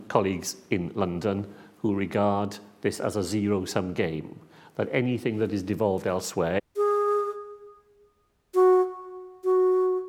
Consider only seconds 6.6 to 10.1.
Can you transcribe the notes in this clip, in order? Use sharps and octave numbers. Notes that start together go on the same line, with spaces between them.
G#4
F#4
F#4